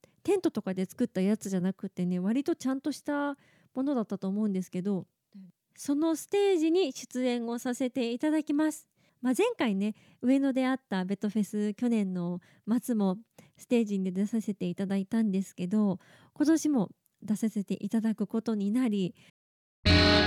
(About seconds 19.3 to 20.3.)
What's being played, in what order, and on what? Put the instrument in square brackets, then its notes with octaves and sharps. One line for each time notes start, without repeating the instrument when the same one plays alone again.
[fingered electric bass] F2 D4 [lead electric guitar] G#3 F#4